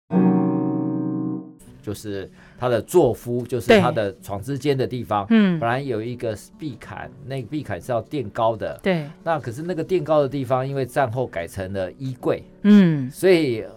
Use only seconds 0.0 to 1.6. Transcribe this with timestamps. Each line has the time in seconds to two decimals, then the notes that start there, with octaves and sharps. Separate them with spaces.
0.10 C3 D#3 F3 F#3 A#3 C#4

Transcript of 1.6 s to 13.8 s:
就是他的座夫，就是他的床之间的地方，嗯，本来有一个壁坎，那个壁坎是要垫高的，对，那可是那个垫高的地方，因为战后改成了衣柜，嗯，所以。